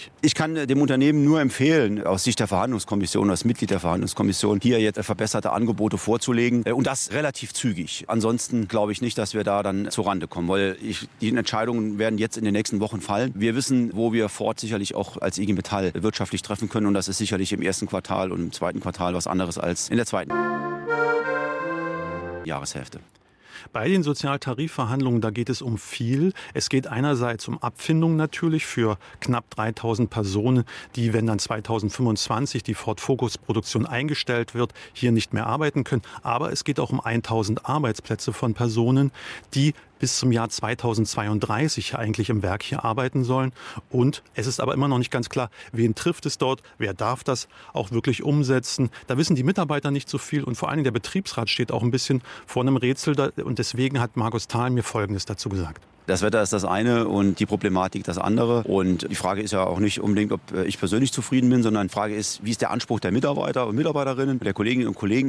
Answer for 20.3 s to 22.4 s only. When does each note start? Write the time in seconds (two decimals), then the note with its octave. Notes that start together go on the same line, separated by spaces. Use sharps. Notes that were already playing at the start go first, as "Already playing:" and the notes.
Already playing: D2 F4
20.51 D3
20.87 D3 A#4
21.23 D3 C5
21.59 E3
21.95 F2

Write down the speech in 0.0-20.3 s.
Ich kann dem Unternehmen nur empfehlen, aus Sicht der Verhandlungskommission, als Mitglied der Verhandlungskommission, hier jetzt verbesserte Angebote vorzulegen äh, und das relativ zügig. Ansonsten glaube ich nicht, dass wir da dann zurande kommen, weil ich, die Entscheidungen werden jetzt in den nächsten Wochen fallen. Wir wissen, wo wir Ford sicherlich auch als IG Metall wirtschaftlich treffen können und das ist sicherlich im ersten Quartal und im zweiten Quartal was anderes als in der zweiten